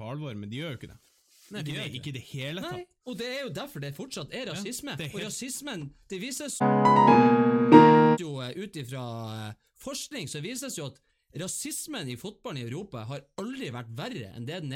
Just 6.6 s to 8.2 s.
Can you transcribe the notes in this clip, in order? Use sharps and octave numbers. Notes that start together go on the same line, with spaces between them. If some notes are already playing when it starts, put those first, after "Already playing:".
Already playing: C#3 G#3 B3 F#5
B5
A#5
B2 A#3 G#5
D#3 A#3 A#5